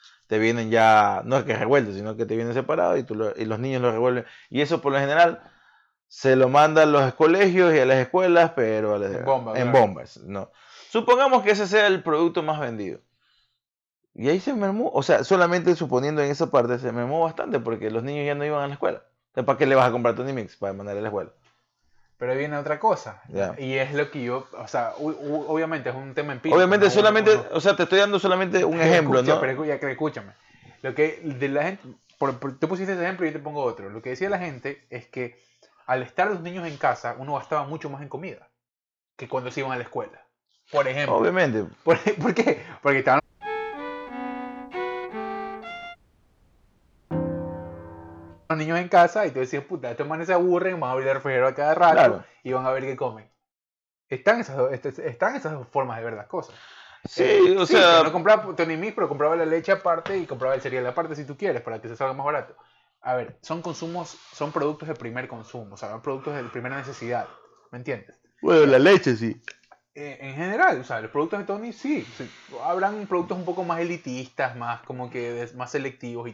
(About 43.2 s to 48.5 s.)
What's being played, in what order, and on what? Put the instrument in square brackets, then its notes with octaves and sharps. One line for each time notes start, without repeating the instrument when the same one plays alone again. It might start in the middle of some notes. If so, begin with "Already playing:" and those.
[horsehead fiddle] A4 G#5
D4 B4
B3 C#4
F#4 B4
A3 G4
F5
[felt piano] E2 G2 C4